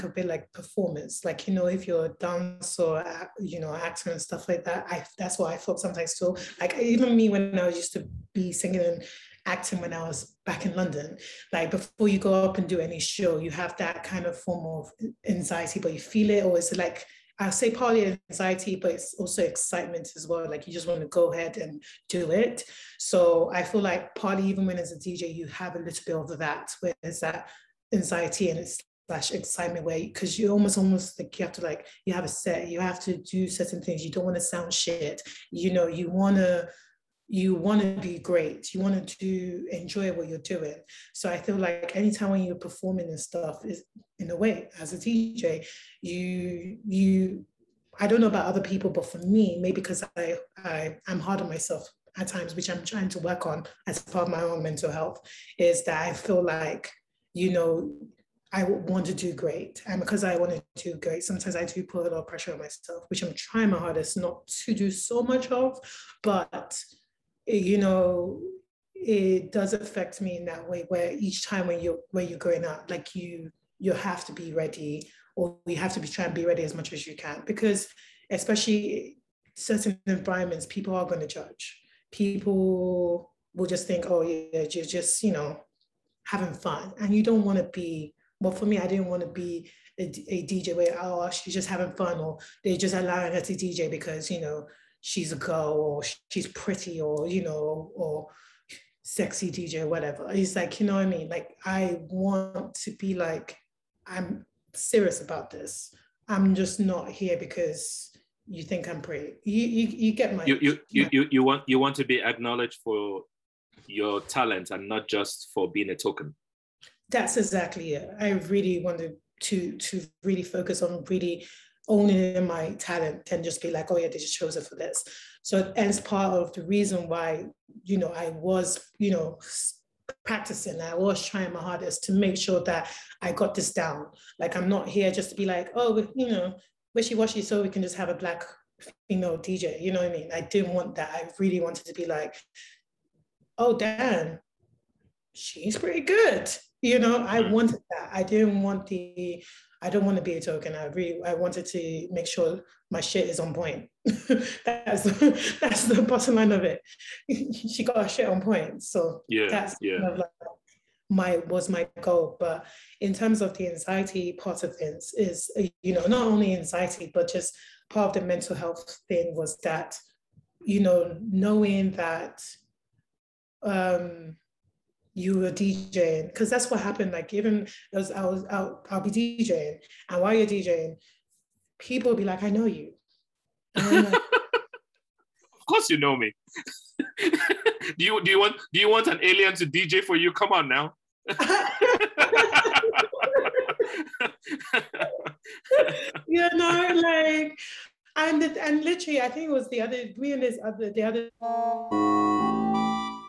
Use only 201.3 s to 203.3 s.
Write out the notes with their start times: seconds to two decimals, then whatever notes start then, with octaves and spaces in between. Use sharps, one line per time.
201.42 A3 A#3
201.91 G#2 C#3 F#4 B5
202.39 A1 G4
202.74 B5 D6